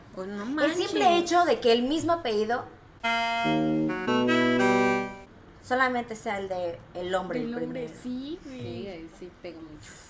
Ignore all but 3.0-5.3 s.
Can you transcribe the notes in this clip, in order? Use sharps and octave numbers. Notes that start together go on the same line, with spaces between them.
A#3
D#2
F#3
B2 A3
E4
G3